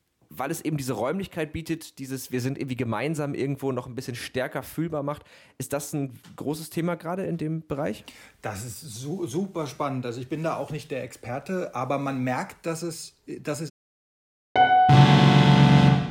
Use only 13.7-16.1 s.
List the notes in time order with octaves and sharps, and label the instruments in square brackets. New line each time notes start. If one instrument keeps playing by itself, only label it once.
[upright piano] F#5
[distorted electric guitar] C#2 F#3 [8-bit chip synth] A#2 D3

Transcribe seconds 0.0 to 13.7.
weil es eben diese Räumlichkeit bietet, dieses wir sind irgendwie gemeinsam irgendwo noch ein bisschen stärker fühlbar macht. Ist das ein großes Thema gerade in dem Bereich? Das ist su super spannend. Also ich bin da auch nicht der Experte, aber man merkt, dass es, dass es